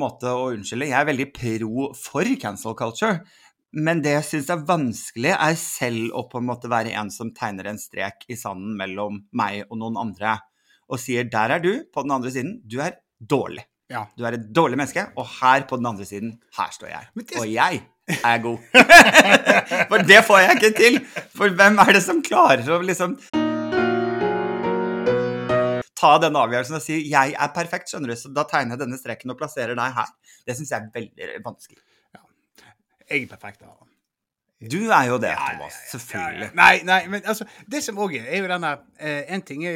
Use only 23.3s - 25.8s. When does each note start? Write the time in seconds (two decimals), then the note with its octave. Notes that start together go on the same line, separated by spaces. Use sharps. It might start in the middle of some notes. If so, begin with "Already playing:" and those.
23.34 A#2 D#4
23.72 F#4
23.77 A#2 F4
24.21 F#3 G#4
24.63 F#3 A#4
25.06 B2 B4
25.49 B2 D#5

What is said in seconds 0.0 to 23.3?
måte å unnskylde. Jeg er veldig pro for cancel culture. Men det jeg syns er vanskelig, er selv å på en måte være en som tegner en strek i sanden mellom meg og noen andre, og sier 'der er du', på den andre siden. Du er dårlig. Ja. Du er et dårlig menneske, og her på den andre siden, her står jeg. Det- Og jeg er god. For det får jeg ikke til. For hvem er det som klarer å liksom